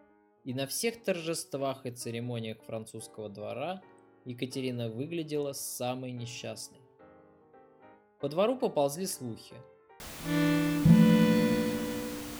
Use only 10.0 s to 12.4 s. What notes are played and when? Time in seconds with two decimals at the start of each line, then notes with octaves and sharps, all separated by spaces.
10.21 E3 D4
10.85 A#2 E3 F3 A3 D4 B4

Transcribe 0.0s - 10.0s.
И на всех торжествах и церемониях французского двора Екатерина выглядела самой несчастной. По двору поползли слухи.